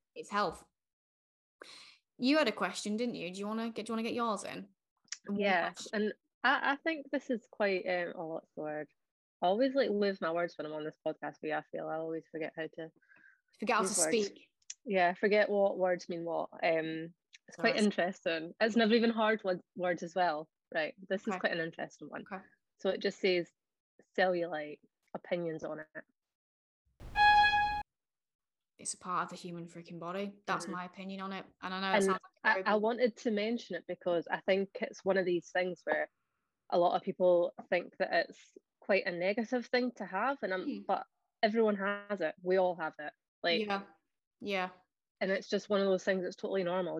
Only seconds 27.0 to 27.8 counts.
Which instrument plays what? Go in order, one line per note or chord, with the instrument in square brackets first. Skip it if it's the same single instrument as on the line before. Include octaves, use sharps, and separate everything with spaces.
[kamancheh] G#5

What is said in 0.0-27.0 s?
it's health. You had a question, didn't you? Do you want to get? Do you want to get yours in? Yeah, and I, I think this is quite um. Oh, what's the word? I always like lose my words when I'm on this podcast. But yeah, I feel I always forget how to forget how to words. speak. Yeah, forget what words mean what. Um, it's quite interesting. It's never even hard words as well. Right. This okay. is quite an interesting one. Okay. So it just says cellulite opinions on it.